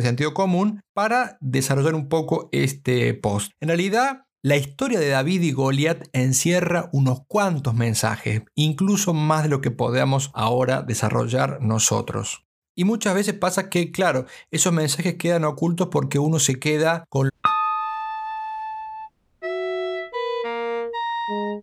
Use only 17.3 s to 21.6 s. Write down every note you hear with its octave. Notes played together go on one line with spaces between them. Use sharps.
A5 D#6
F#4 E5
A#4 B4
A#3
A#5
G#3